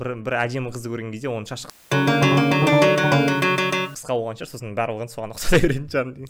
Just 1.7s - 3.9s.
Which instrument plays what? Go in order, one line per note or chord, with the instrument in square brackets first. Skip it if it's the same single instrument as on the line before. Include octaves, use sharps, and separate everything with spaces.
[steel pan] C#3 [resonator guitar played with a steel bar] F#3
[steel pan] D3 [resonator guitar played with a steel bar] A#3
[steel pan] C#3 [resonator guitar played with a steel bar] F#3
[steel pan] C#3
[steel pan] D3 [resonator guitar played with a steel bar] A#3
[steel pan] D3 [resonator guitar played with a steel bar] F#3
[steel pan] D#3 [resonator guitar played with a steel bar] D4
[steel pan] D3
[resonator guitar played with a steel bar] F#3
F#3
[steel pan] D3
[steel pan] C#3 [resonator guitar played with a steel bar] A#3
[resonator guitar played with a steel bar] F#3
F#3
F#3
F#3